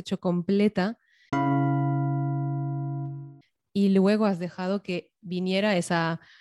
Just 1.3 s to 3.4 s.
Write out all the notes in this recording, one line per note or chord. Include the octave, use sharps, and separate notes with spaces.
C#3 C#4 E4 F5 B5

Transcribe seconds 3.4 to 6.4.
y luego has dejado que viniera esa